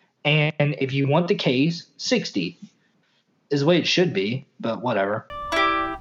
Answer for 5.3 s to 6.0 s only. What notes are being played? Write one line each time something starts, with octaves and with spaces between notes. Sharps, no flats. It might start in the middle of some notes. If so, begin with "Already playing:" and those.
Already playing: D5
E4 G4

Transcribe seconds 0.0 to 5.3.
And if you want the case, 60 is the way it should be, but whatever.